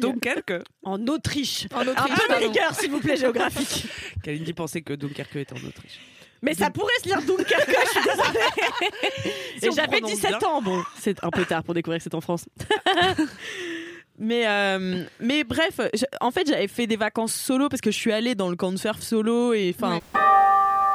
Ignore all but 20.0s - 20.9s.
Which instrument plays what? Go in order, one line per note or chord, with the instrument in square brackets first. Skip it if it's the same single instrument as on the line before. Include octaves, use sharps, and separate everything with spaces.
[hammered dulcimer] G4 D5 D#5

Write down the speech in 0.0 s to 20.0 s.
Dunkerque. en Autriche. En Un Autriche. peu de rigueur, s'il vous plaît, géographique. Kalindi pensait que Dunkerque était en Autriche. Mais ça pourrait se lire Dunkerque, je suis désolée. Si Et j'avais prononce 17 bien. ans, bon. C'est un peu tard pour découvrir que c'est en France. mais, euh, mais bref, je- en fait, j'avais fait des vacances solo parce que je suis allée dans le camp de surf solo et enfin Ouais.